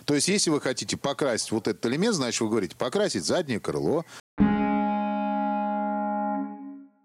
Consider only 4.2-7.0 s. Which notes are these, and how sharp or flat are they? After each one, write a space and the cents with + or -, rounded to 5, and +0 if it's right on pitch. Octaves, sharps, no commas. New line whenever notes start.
G#3 +0 C#4 +0